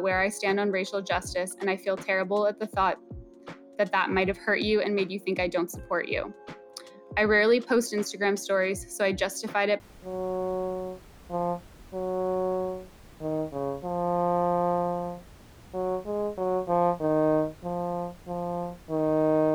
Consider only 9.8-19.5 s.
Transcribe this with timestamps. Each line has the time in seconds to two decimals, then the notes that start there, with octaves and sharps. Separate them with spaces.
10.04 F#3
11.31 F3
11.94 F#3
13.21 D#3
13.52 C#3
13.84 F3
15.74 F#3
16.05 G#3
16.37 F#3
16.68 F3
17.01 D#3
17.64 F3
18.27 F3
18.90 D#3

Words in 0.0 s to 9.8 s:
where I stand on racial justice, and I feel terrible at the thought that that might have hurt you and made you think I don't support you. I rarely post Instagram stories, so I justified it